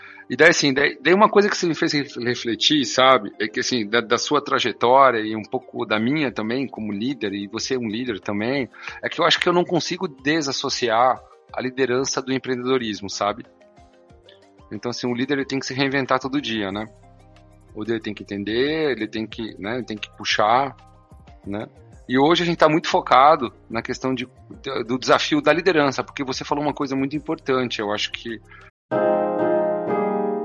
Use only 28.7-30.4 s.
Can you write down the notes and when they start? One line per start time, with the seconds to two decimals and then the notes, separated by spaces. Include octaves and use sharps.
28.91 F3 G#3 C4 D#4
29.39 F3 G#3 C4 D#4
29.87 G3 A#3 D#4 G#4